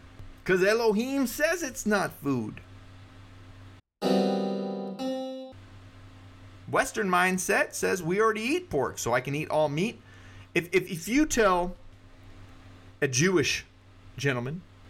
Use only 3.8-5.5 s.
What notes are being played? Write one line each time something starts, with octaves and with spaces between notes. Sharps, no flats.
D#3 F#3 G3 B3 C4 E4
C4